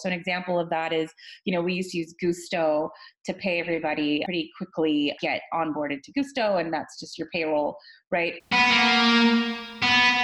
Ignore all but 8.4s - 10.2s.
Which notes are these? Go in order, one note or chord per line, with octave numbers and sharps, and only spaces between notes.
B3
A#3
B3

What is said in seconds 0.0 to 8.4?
So an example of that is, you know, we used to use Gusto to pay everybody pretty quickly get onboarded to Gusto and that's just your payroll, right?